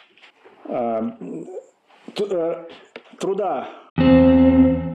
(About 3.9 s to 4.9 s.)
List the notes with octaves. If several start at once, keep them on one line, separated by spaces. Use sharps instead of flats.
E2 C4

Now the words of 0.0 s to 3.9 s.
а, труда